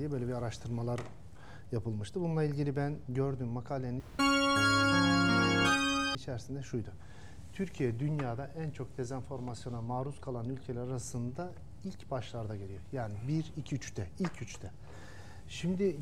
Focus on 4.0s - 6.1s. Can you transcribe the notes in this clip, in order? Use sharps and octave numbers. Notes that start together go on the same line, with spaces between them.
C#4 C#6 F6
G#2 F6 G#6
F3
A#3
C#4 D#6 G6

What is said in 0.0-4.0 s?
diye böyle bir araştırmalar yapılmıştı. Bununla ilgili ben gördüğüm makalenin